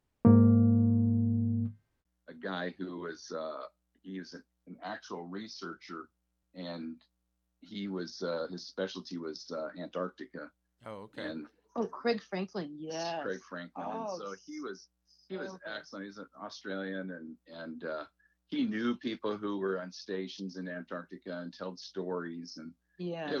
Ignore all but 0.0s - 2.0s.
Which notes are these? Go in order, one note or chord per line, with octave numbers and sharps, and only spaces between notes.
G#2 A#3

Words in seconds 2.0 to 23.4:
a guy who was uh, he was an, an actual researcher, and he was uh, his specialty was uh, Antarctica Oh, okay. and oh craig franklin yes Craig Franklin. Oh, so he was he was so good. excellent. He's an Australian and and uh, he knew people who were on stations in Antarctica and told stories and yes it